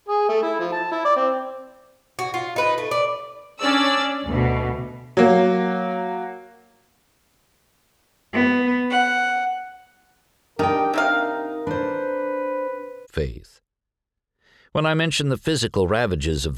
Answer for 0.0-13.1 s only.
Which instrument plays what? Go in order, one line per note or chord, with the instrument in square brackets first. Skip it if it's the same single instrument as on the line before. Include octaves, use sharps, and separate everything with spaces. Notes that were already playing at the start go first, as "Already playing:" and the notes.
[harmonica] G#4
A3
E4
F3
A5
E4
D5
C4
[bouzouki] F#4
F4
D#4 B4
A3
D5
[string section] C#4 D4 D5 E6
D2 B2
[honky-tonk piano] F#3 A#3
[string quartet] B3
F#5
[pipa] D#3 D#4 [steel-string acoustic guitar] D4 G5 [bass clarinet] G4 [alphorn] A#4
[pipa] C3 D#3 F5 [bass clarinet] D#4
[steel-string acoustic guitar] D4 C5 [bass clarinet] B4